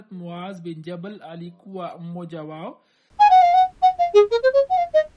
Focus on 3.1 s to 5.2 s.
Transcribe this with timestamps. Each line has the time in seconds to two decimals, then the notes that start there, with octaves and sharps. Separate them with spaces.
3.19 G#5
3.30 F#5
3.41 F5
3.53 F#5
3.82 F#5
3.98 F5
4.14 G#4
4.31 A#4
4.42 C5
4.53 C#5
4.70 F#5
4.77 F5
4.94 D#5